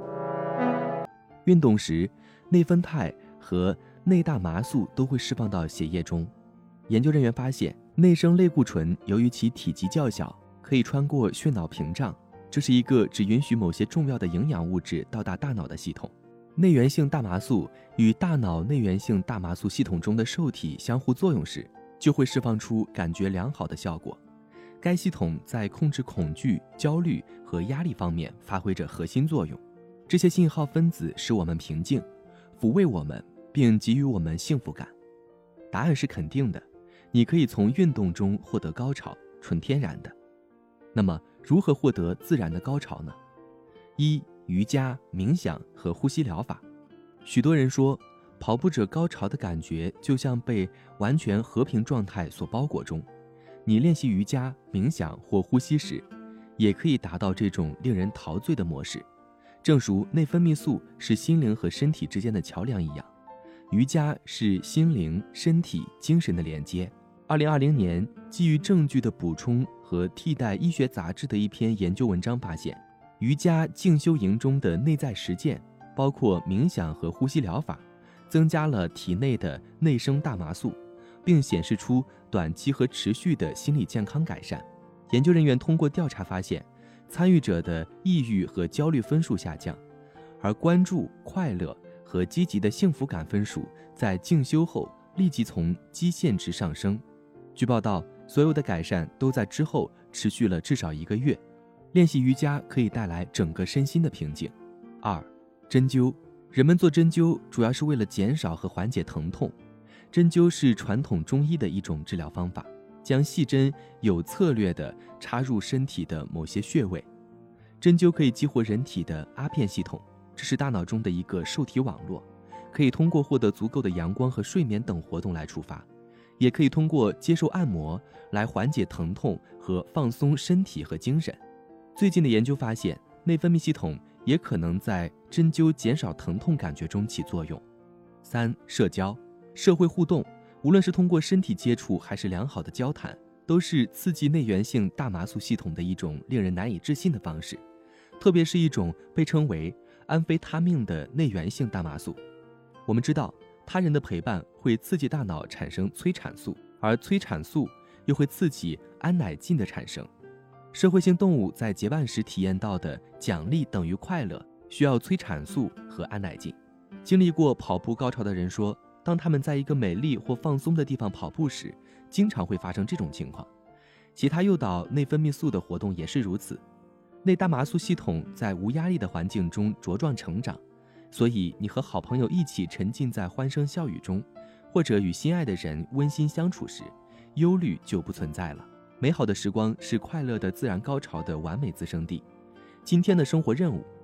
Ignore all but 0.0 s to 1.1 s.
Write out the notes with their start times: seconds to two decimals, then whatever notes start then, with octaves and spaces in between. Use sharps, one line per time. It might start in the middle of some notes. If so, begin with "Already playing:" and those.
Already playing: C#3 E3 G3
0.58 G3 B3